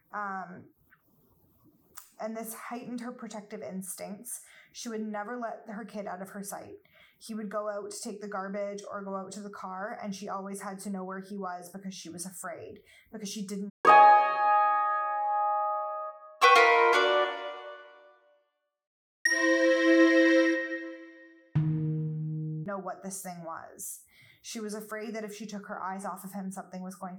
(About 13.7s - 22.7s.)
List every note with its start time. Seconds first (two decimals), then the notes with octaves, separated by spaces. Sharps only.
13.85 C#5 D#5 G#5
16.42 B4 G5 C#6 E6
16.55 F4 A#4 D#5 B5
16.93 D4 F#4 D5
19.25 E4 C5 A#6
21.56 D#3